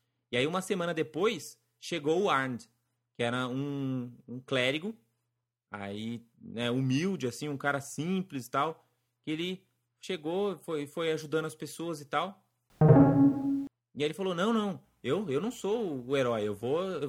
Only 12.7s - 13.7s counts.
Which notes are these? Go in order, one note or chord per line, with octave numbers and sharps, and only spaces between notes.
D#3
C3
C#4